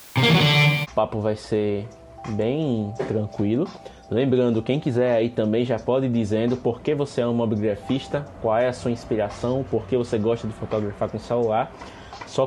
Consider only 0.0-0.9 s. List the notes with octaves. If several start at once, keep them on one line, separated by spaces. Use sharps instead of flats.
C3
A#3
E3
F#3
D3